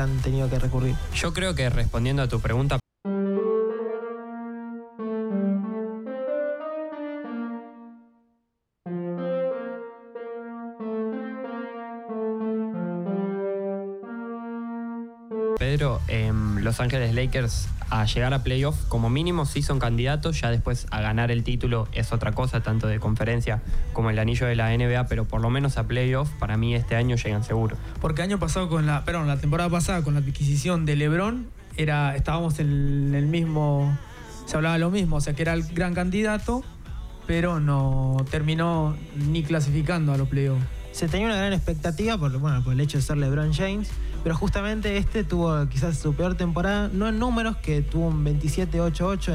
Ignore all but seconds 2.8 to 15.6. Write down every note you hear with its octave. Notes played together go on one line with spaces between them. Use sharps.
G3
G3
A3
A#3
A3
A#3
A#3
A3
G3
A3
C4
D4
D#4
D4
A#3
F3
C4
A#3
A#3
A3
C4
A#3
A3
A3
F3
G3
A#3
A3